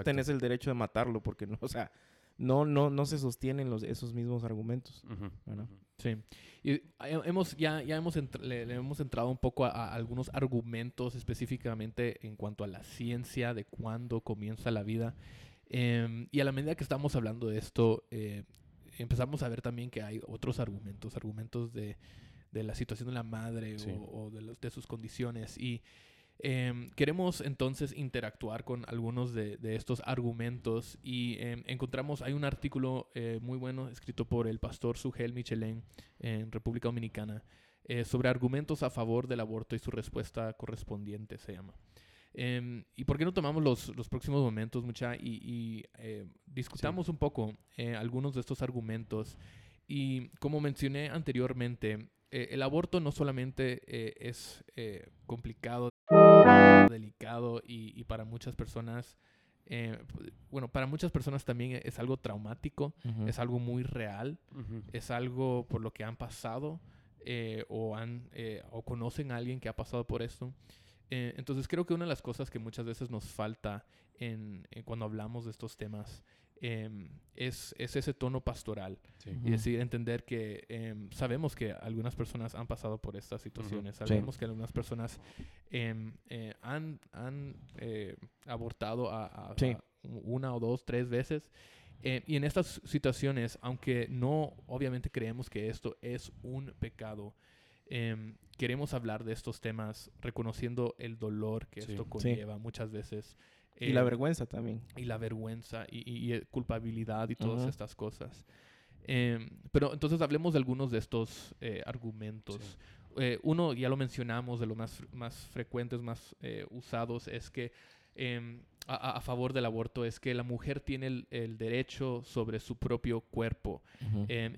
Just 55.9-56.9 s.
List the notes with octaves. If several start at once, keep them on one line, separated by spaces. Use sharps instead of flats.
E3 G3 G4 A4 D#5
G2 E3 B3